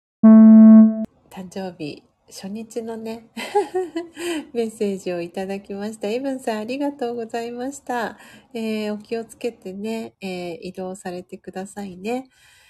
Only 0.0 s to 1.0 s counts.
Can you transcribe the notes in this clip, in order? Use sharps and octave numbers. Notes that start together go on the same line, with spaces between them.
A3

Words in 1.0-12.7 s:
誕生日初日のね、メッセージをいただきました。イブンさん、ありがとうございました。えーお気をつけてね、えー移動されてくださいね。